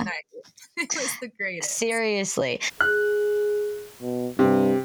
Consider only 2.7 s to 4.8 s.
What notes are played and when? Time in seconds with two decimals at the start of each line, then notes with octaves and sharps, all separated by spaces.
2.81 G#4 F#6
4.01 B2
4.39 G2 C3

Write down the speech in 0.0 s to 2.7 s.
that night. It was the greatest. Seriously.